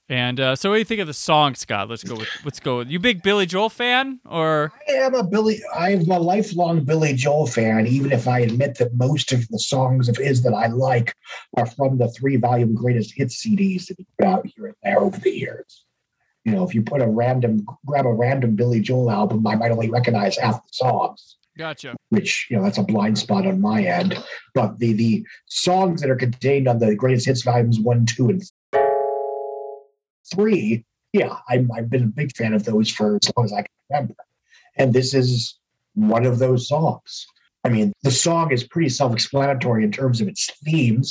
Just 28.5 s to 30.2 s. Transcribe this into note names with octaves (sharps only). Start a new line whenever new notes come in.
G#4 A4 C#5 E5 F5 G#5